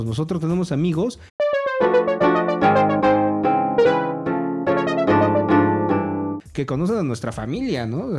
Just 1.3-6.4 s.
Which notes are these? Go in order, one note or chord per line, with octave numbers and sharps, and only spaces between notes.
D5
C#5
C5
F3 A3 D4 F#4 B4
B4
C#5
F3 A3 D4 F#4 D5
D#5
D5
G#2 D#3 G#3 C4 C#5
C5
C#5
G#2 D#3 G#3 C4 C5
C#3 E3 G#3 C4
A#4
C#3 E3 G#3 C4 B4
C#3 F3 A3
C#3 F3 A3 C#5
C#5
D#5
E5
G#2 F3 A3 D4 D#5
D#5
D5
G#2 F3 A3 D4
G2 E3 A3 D4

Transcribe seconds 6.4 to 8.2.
que conocen a nuestra familia, ¿no? O